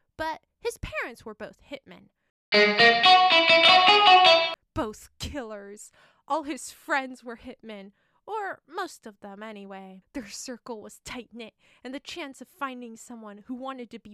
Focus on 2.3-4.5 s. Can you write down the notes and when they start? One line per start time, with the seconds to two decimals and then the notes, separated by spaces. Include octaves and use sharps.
2.54 G#3
2.79 A#3
3.05 F#4
3.32 E4
3.49 E4
3.65 E4
3.69 F#4
3.89 G#4
4.07 F#4
4.26 E4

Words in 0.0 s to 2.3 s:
but his parents were both hitmen,